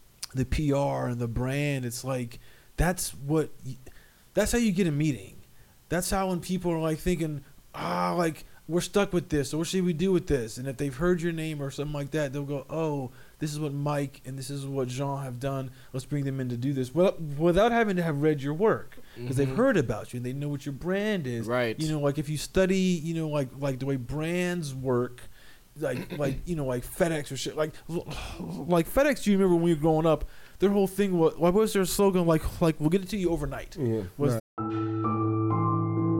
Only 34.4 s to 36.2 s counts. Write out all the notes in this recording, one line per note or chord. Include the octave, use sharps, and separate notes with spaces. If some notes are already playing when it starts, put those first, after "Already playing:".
A2 E6
A2 D6
E3 C6
E3